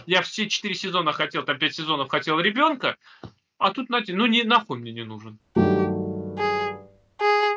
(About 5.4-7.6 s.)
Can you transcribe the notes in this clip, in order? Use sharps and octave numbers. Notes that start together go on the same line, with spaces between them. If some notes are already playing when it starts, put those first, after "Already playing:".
G2 D#3 F#3 A3 G4
G#4
G#4